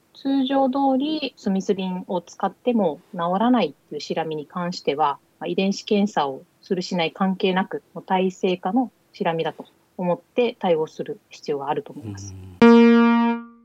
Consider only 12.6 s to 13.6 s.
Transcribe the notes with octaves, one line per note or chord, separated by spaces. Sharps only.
A#3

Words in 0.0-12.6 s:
通常通りスミスリンを使っても治らないっていうシラミに関しては、まあ、遺伝子検査をするしない関係なく、体制化のシラミだと思って対応する必要があると思います。